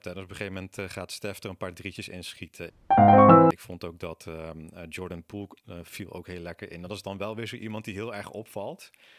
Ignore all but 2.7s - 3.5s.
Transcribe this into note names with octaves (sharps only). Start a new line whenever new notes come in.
G5
G#2 F5
C4 G5
C#6
E3 E6